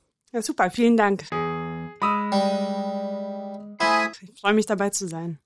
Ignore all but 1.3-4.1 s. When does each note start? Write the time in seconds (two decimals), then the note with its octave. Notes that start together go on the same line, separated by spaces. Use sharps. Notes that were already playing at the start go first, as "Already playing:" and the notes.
1.32 E2 G#4
2.02 G#3 B5 D#6 E6
2.32 G3
3.80 A3 E4 C5 G#5 B5 D#6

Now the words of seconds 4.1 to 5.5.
Ich freue mich dabei zu sein.